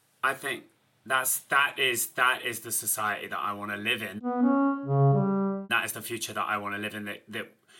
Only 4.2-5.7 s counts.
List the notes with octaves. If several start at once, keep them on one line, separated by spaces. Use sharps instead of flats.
B3
C#4
C#3
G3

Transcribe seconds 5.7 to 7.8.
That is the future that I want to live in. That that